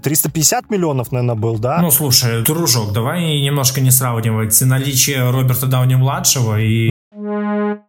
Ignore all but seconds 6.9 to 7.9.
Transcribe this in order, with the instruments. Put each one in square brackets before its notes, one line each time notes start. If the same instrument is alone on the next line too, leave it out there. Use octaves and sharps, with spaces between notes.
[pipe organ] G#3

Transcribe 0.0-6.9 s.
350 миллионов, наверное, был, да? Ну, слушай, дружок, давай немножко не сравнивать наличие Роберта Дауни-младшего и...